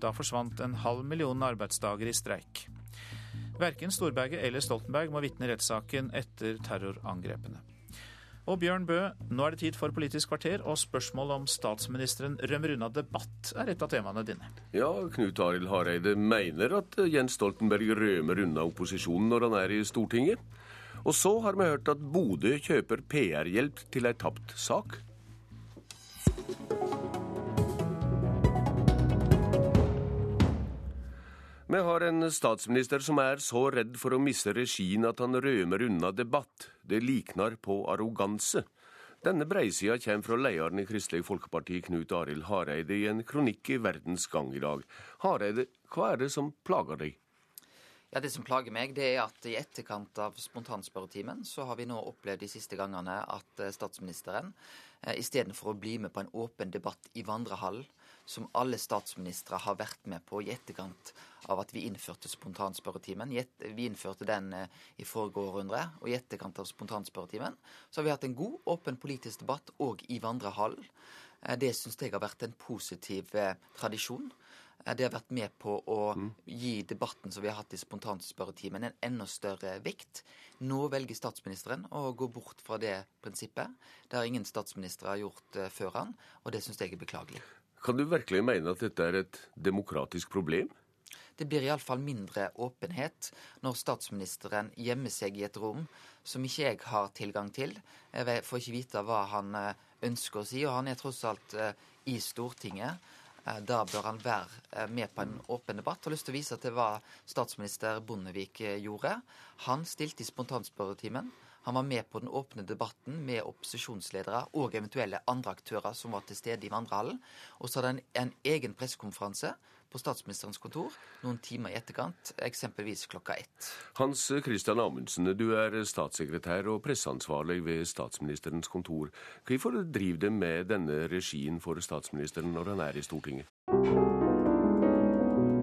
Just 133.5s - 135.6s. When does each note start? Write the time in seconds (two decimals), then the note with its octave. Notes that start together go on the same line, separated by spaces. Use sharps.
133.68 F#4
133.71 C2 F4 G4
133.87 C2 A4
133.97 F#4 G#4
134.09 C2
134.21 D#4 F4
134.27 B3
134.45 B3 D4 E4
134.64 G#3
134.82 B3 C#4 D#4
135.01 G#3
135.20 B3
135.37 B2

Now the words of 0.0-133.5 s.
Da forsvant en halv million arbeidsdager i streik. Verken Storberget eller Stoltenberg må vitne i rettssaken etter terrorangrepene. Og Bjørn Bø, nå er det tid for Politisk kvarter, og spørsmålet om statsministeren rømmer unna debatt er et av temaene dine. Ja, Knut Arild Hareide mener at Jens Stoltenberg rømmer unna opposisjonen når han er i Stortinget. Og så har vi hørt at Bodø kjøper PR-hjelp til ei tapt sak. Vi har en statsminister som er så redd for å miste regien at han rømer unna debatt. Det liknar på arroganse. Denne breisida kommer fra lederen i Kristelig Folkeparti, Knut Arild Hareide, i en kronikk i Verdens Gang i dag. Hareide, hva er det som plager deg? Ja, Det som plager meg, det er at i etterkant av spontanspørretimen, så har vi nå opplevd de siste gangene at statsministeren eh, istedenfor å bli med på en åpen debatt i vandrehallen, som alle statsministre har vært med på i etterkant av at vi innførte spontanspørretimen. Vi innførte den eh, i forrige århundre, og i etterkant av spontanspørretimen så har vi hatt en god, åpen politisk debatt òg i vandrehallen. Eh, det syns jeg har vært en positiv eh, tradisjon. Det har vært med på å mm. gi debatten som vi har hatt i spontanspørretimen, en enda større vekt. Nå velger statsministeren å gå bort fra det prinsippet. Det har ingen statsministre gjort før han, og det syns jeg er beklagelig. Kan du virkelig mene at dette er et demokratisk problem? Det blir iallfall mindre åpenhet når statsministeren gjemmer seg i et rom som ikke jeg har tilgang til. Jeg får ikke vite hva han eh, ønsker å si, og han er tross alt eh, i Stortinget. Eh, da bør han være med på en åpen debatt. Jeg har lyst til å vise til hva statsminister Bondevik gjorde. Han stilte i spontanspørretimen. Han var med på den åpne debatten med opposisjonsledere og eventuelle andre aktører som var til stede i vandrehallen. Og så hadde han en egen pressekonferanse på statsministerens kontor noen timer i etterkant, eksempelvis klokka ett. Hans Christian Amundsen, du er statssekretær og presseansvarlig ved statsministerens kontor. Hvorfor driver dere med denne regien for statsministeren når han er i Stortinget?